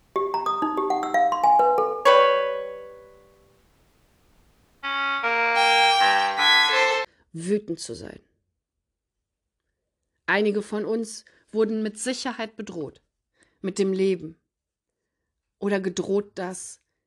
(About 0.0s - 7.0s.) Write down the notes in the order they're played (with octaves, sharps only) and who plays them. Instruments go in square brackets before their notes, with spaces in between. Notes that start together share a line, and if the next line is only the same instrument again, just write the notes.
[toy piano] G4
A#5
D#6
D#4
G4
F#5
E6
F5
C6
G#5
B4
A4
[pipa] G3 B4 C#5
[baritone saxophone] C#4
A#3
[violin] G5
[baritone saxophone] G2
[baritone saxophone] D3 [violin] G#6 B6
[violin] A4 C5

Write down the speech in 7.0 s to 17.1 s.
wütend zu sein. Einige von uns wurden mit Sicherheit bedroht, mit dem Leben. Oder gedroht, dass